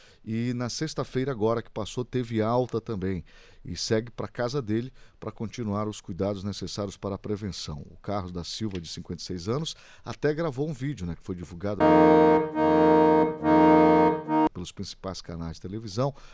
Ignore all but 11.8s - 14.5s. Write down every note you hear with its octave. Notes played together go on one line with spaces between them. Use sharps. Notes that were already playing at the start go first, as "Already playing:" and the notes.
Already playing: F2 D#3 A#3 D#4
F2 D#3 A#3 D#4
F2 D#3 A#3 D#4
D#3 A#3 D#4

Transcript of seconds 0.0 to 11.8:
E na sexta-feira, agora que passou, teve alta também. E segue para casa dele para continuar os cuidados necessários para a prevenção. O Carlos da Silva, de 56 anos, até gravou um vídeo né, que foi divulgado